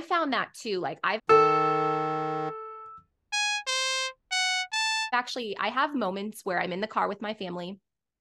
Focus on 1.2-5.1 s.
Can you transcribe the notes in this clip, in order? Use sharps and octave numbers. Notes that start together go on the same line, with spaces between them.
D#3 A4 E6
G#5
C5
F#5
A5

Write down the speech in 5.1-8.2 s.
actually I have moments where I'm in the car with my family